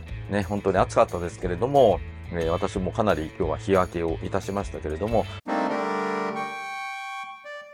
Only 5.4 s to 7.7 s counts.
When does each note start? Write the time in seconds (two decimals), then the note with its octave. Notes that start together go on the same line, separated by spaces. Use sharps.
5.47 G3 A3 A#3 C4 D4 D#4
5.69 D3 G3 A3 D4 G4 A#4
6.35 G5 C#6
7.45 D5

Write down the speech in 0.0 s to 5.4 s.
ね、本当に暑かったですけれども、えー、私もかなり今日は日焼けをいたしましたけれども、